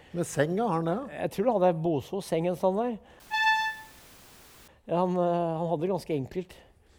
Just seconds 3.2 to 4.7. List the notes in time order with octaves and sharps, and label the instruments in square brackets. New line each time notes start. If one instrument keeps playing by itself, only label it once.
[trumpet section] A5